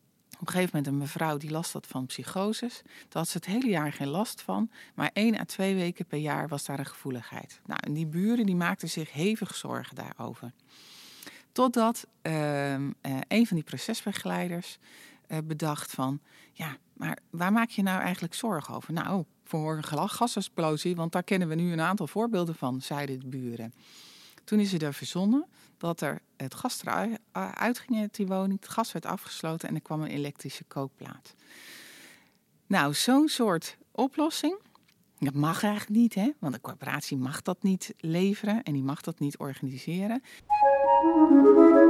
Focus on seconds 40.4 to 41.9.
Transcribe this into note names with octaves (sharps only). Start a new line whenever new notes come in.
G#5
C#5
A#5
E4
D#4
C#4
G#4
E4
C#5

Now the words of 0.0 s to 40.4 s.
op een gegeven moment een mevrouw die last had van psychoses. Daar had ze het hele jaar geen last van. Maar één à twee weken per jaar was daar een gevoeligheid. Nou, en die buren die maakten zich hevig zorgen daarover. Totdat uh, een van die procesbegeleiders uh, bedacht van... ja, maar waar maak je nou eigenlijk zorgen over? Nou, voor een gasexplosie, want daar kennen we nu een aantal voorbeelden van, zeiden de buren. Toen is er verzonnen dat er het gas eruit ging uit die woning, het gas werd afgesloten en er kwam een elektrische kookplaat. Nou, zo'n soort oplossing, dat mag eigenlijk niet, hè? want de corporatie mag dat niet leveren en die mag dat niet organiseren.